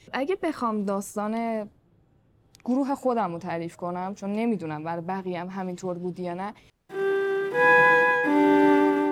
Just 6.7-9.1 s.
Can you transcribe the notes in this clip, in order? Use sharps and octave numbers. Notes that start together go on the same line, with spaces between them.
G4
B4 G#5
D4 G4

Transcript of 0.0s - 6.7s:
اگه بخوام داستان گروه خودم رو تعریف کنم چون نمی‌دونم برای بقیه هم همینطور بود یا نه